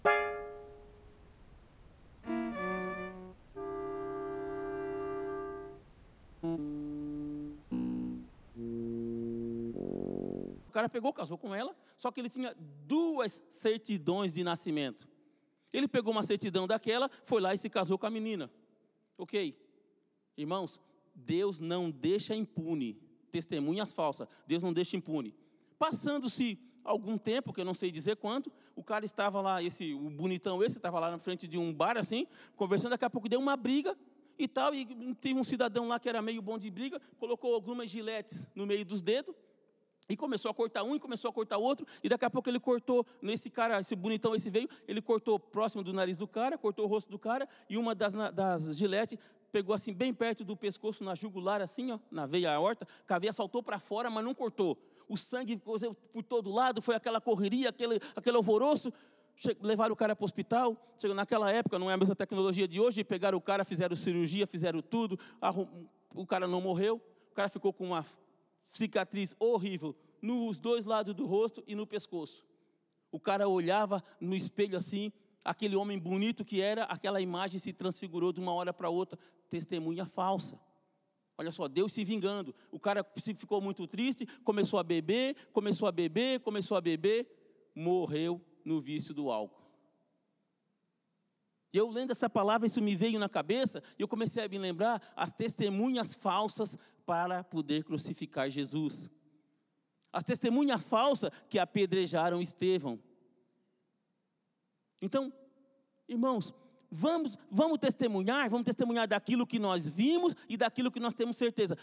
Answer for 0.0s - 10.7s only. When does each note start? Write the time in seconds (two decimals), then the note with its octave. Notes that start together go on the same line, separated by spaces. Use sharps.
0.05 G#4 D5 F5 G#5
2.25 A#3 E4
2.55 F#3 D5
2.96 F#3
3.56 C#3 D4 E4 G4
6.43 E3
6.58 D3
7.71 B1
8.57 A#2
9.74 F#1